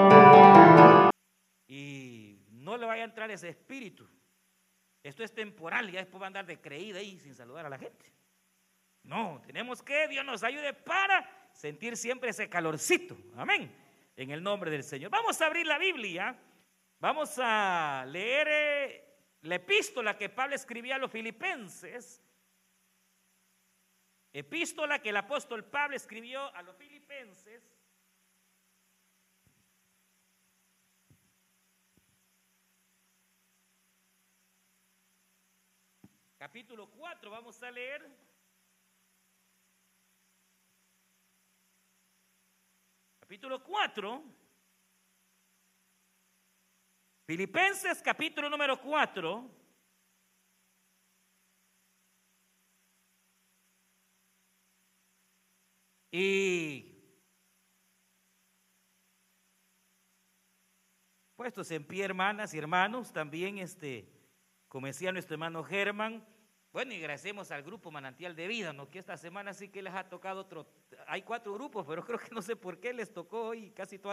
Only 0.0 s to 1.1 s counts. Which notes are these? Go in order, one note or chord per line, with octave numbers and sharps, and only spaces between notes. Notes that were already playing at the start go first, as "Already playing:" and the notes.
Already playing: G3 D4 E5
D3 B4 D5
G3 D4
G4
E3 F4 A4
B3 D4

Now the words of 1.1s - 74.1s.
Y no le vaya a entrar ese espíritu. Esto es temporal, ya después va a andar de creída ahí sin saludar a la gente. No, tenemos que Dios nos ayude para sentir siempre ese calorcito. Amén. En el nombre del Señor. Vamos a abrir la Biblia. Vamos a leer eh, la epístola que Pablo escribía a los filipenses epístola que el apóstol Pablo escribió a los filipenses. Capítulo 4, vamos a leer. Capítulo 4. Filipenses capítulo número 4. Y puestos en pie, hermanas y hermanos, también este, como decía nuestro hermano Germán, bueno, y agradecemos al grupo Manantial de Vida, ¿no? Que esta semana sí que les ha tocado otro, hay cuatro grupos, pero creo que no sé por qué les tocó hoy casi toda